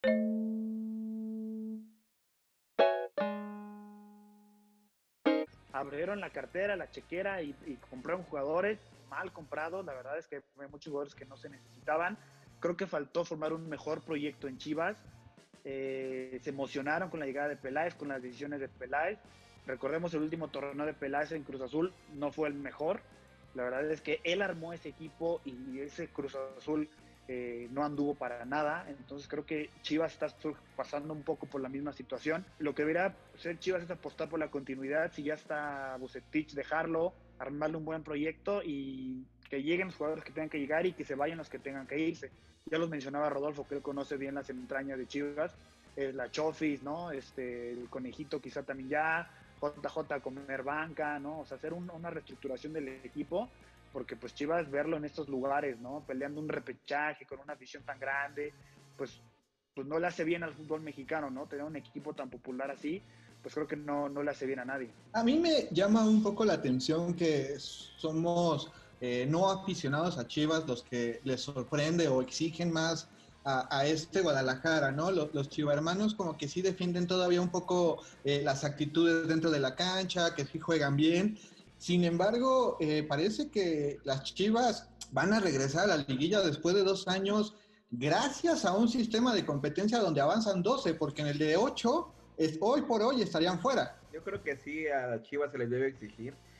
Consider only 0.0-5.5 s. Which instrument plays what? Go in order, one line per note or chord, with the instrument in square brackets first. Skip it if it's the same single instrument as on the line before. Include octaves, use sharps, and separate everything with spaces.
[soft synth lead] A3 [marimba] C5 D#5
[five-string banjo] F#4 B4 C#5 E5 G#5
G#3 D5
C#4 D#4 A#4 C5